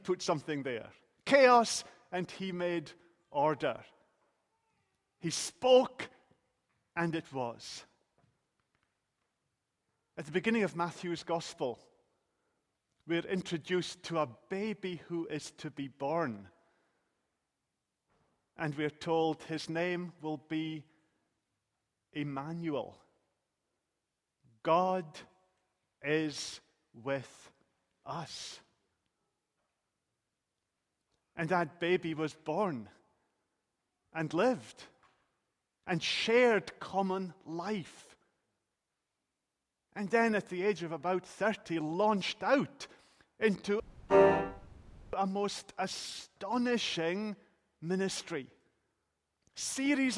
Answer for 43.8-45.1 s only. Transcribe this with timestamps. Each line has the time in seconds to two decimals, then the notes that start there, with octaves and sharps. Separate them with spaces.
44.10 F#2 E3 G3